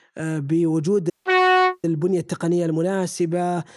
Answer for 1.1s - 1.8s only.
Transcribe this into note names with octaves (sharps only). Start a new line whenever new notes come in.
F#4